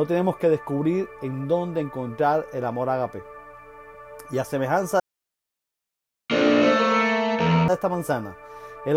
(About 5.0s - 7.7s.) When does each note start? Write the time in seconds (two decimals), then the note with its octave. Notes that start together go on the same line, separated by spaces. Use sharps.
6.31 F2 A#3 D4
6.61 A3 C5
6.79 A#3
7.40 E2 A#4